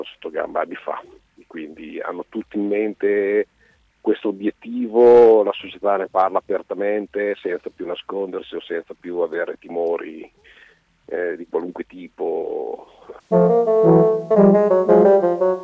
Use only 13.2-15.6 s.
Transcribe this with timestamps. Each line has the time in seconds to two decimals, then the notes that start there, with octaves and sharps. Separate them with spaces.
13.32 F3 A3
13.49 A#3
13.67 A3
13.84 E3 F#3
14.30 A3
14.36 F3 G3 G#3
14.53 G#3
14.70 F#3
14.88 F3 F#3 G#3
15.04 G3
15.22 F3
15.40 F#3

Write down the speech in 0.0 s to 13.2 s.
sotto gamba anni fa. Quindi hanno tutti in mente questo obiettivo, la società ne parla apertamente senza più nascondersi o senza più avere timori eh, di qualunque tipo